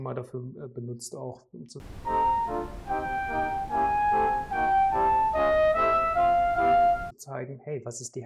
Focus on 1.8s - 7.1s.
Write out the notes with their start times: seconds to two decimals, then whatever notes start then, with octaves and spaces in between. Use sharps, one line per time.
2.06 A3 C4 D#4 G4 A#5
2.47 A3 D4 F4
2.88 C4 D#4 G4 G5
3.29 A#3 D#4 G4
3.70 A#3 C#4 E4 G4 G#5
4.11 A3 C4 E4 G4
4.52 A#3 D#4 F#4 G5
4.92 G3 C4 E4 G4 A5
5.34 G#3 C#4 F4 D#5
5.75 A3 C4 E4 G4 E5
6.15 C4 F4 F5
6.56 B3 E4 G4 F5